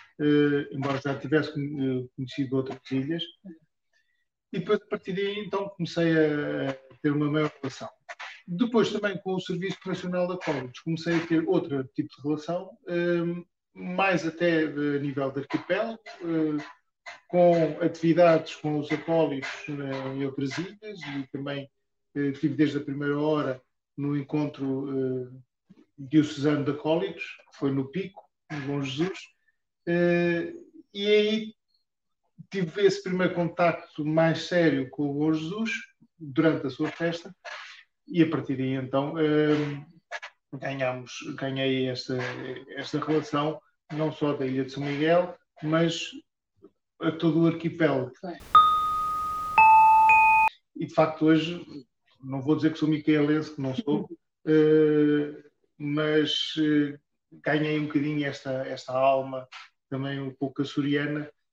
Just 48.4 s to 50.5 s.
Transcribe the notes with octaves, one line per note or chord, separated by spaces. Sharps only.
D#6
A5
D#7